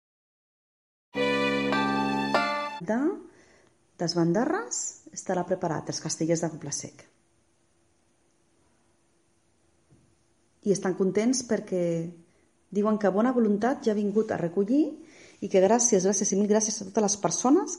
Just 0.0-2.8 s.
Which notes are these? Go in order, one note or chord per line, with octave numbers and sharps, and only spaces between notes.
C#2 B4 D5
G4 A5
D4 F5